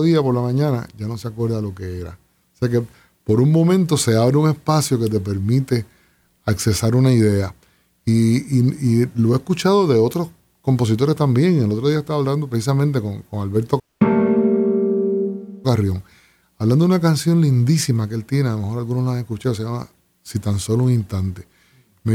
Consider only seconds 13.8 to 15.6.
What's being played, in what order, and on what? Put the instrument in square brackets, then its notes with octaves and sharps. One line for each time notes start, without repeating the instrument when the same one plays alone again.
[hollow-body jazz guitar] G3 A3 A#3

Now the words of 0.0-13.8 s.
día por la mañana ya no se acuerda lo que era. O sea que por un momento se abre un espacio que te permite accesar una idea. Y, lo he escuchado de otros compositores también. El otro día estaba hablando precisamente con, Alberto